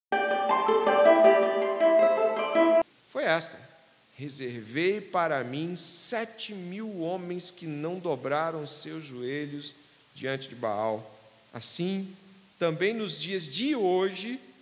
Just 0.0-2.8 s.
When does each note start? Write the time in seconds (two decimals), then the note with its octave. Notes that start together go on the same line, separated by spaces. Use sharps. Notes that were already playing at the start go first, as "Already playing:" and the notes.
0.12 D5 G5
0.31 D5
0.49 A5 C6
0.68 A4
0.87 D5 G5
1.05 E4
1.24 G4 D5 G5
1.43 D5
1.62 C6
1.80 E4
1.99 C5 E5
2.17 A4
2.36 D5 C6
2.55 E4